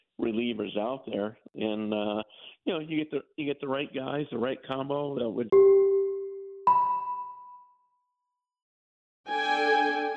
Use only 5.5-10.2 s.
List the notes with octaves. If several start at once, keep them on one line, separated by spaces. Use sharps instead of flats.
G4
B5
D4 A4 G5 G#5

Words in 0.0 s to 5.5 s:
relievers out there, and uh, you know, you get the you get the right guys, the right combo uh, with